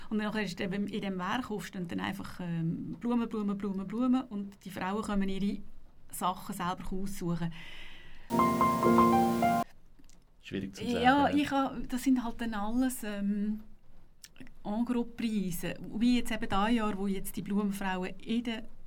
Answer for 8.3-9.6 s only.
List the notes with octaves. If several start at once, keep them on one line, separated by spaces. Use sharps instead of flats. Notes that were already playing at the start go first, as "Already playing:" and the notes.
Already playing: C3 F3 A#3 A#5
C6
C6
A#2 F3 A#3 C6
C6
G5
F5